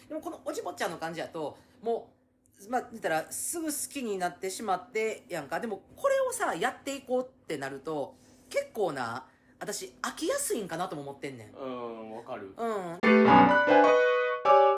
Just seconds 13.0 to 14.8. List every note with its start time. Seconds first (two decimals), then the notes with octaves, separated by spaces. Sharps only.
13.03 A3 G4 B4 A6 C7 C#7
13.25 B1 G2 B3 C#4 G#5 B5
13.47 D5 B5 F#6
13.67 D4 B4 C5 E5 G5 G#5
13.84 B4 D#5 C#6
14.45 G4 C#5 D5 G#5 D6 E6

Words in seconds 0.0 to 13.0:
でもこのおじぼっちゃんの感じやともうまあ言ったらすぐ好きになってしまってやんか。でもこれをさやっていこうってなると結構な私飽きやすいんかなとも思ってんねん。うんわかる。うん。